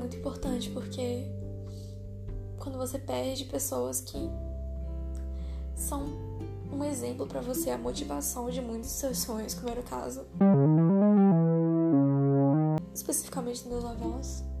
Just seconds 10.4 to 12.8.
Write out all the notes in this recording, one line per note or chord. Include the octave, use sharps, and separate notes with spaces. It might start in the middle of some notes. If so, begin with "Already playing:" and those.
G3
C#3
D#3
E3
G3
G#3
G3
E3
C#3
D#3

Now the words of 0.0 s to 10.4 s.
muito importante, porque quando você perde pessoas que são um exemplo para você, a motivação de muitos dos seus sonhos, como era o caso